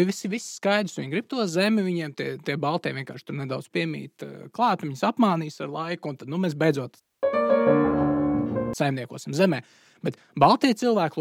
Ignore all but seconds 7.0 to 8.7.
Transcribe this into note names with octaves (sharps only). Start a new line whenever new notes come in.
C#5
A#3 D5
A#3 C#5
D3 C#5
D2
D2
D2
A#2
A#2 C5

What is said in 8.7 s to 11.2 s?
saimniekosim zemē. Bet Baltie cilvēki,